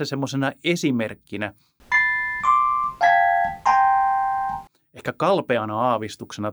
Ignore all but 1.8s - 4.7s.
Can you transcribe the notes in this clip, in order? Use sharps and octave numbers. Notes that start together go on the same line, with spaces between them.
B5 A6 C7
C6 D6
F5 G5 A5 G#6 B6
G5 G#5 A#5 C6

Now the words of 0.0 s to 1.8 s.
semmoisena esimerkkinä,